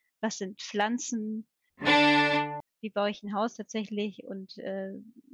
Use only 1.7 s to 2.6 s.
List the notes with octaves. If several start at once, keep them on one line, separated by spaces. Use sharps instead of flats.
D3 D4